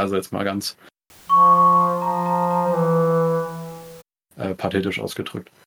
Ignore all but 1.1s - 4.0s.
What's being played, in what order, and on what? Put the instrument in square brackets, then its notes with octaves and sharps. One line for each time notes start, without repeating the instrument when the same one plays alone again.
[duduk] F3 [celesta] C#6
[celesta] C#6
C6
[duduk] F3 [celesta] A#5
[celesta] A#5
A#5
[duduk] F3
E3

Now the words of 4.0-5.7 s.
äh, pathetisch ausgedrückt.